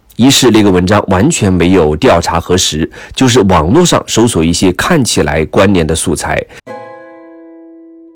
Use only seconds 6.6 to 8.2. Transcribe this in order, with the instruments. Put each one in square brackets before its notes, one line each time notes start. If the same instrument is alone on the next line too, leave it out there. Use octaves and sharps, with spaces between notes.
[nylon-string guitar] E4 B4 C5 D#5 G#5